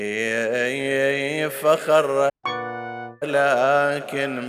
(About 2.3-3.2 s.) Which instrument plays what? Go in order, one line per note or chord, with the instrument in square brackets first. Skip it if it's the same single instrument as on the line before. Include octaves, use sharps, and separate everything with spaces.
[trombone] A#2 [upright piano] B4 D6 A6 [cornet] F#5 [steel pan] C#6